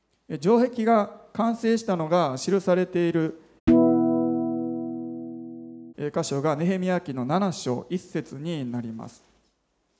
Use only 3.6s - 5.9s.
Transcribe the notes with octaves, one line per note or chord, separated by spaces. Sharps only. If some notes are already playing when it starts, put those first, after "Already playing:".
B3 E4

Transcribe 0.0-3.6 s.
城壁が完成したのが記されている